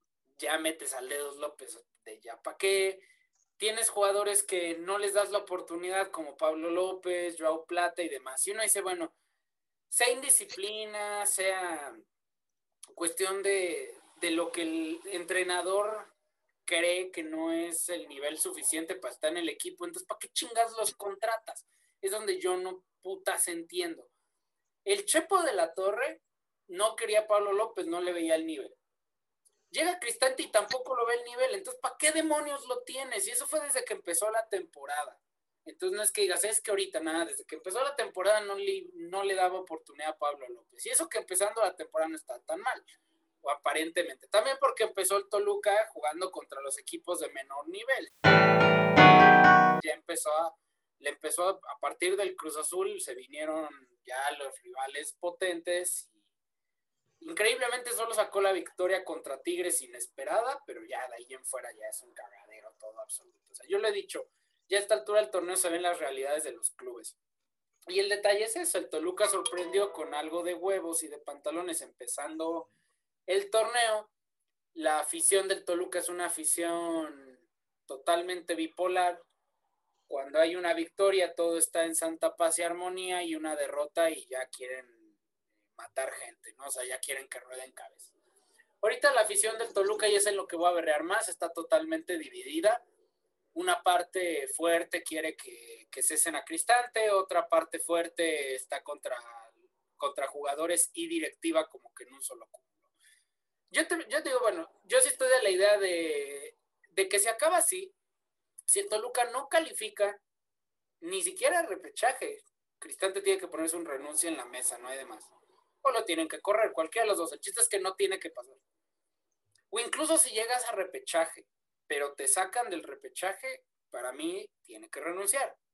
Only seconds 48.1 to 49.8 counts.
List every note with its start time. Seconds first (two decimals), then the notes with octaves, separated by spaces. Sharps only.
48.24 A2 E3 G3 B4
48.60 A#4
48.96 D#3 F#3 B3 E4 G#4
49.20 G4
49.44 F#4